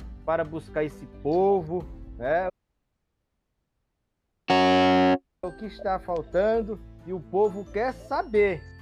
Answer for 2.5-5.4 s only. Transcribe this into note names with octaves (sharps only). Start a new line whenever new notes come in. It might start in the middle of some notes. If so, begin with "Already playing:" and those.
C#4 F#4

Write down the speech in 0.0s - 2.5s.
para buscar esse povo? Né?